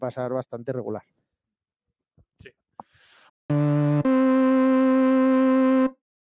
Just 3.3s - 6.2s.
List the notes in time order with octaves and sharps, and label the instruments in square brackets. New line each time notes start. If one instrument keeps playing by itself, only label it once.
[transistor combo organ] D3
C4